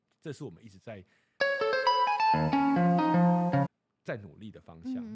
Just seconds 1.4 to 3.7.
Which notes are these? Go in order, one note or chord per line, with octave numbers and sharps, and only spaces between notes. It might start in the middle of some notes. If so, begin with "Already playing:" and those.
C#5
A4
C5
B5
G#5
A5
D#2
C#4
F3
D#4
F3
C#3